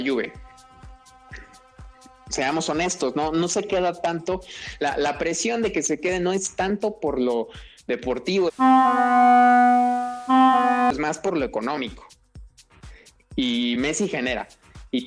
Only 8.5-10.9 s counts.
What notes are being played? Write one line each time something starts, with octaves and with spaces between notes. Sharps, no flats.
C4
B3
C4
B3